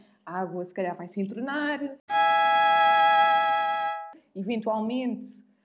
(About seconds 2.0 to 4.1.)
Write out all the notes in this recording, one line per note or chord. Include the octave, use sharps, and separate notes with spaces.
E5 G#5